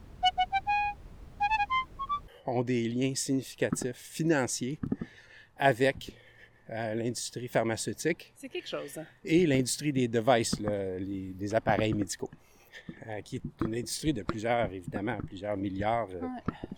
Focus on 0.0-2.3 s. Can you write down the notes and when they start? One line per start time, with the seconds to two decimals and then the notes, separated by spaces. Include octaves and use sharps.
0.23 F#5
0.38 F#5
0.52 G5
0.67 G#5
1.40 G#5
1.49 A5
1.58 G#5
1.70 C6
1.99 C#6
2.09 D6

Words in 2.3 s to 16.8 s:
ont des liens significatifs financiers avec euh, l'industrie pharmaceutique C'est quelque chose. hein? et l'industrie des devices, là, les, des appareils médicaux, euh, qui est une industrie de plusieurs, évidemment, plusieurs milliards, euh, Ouais.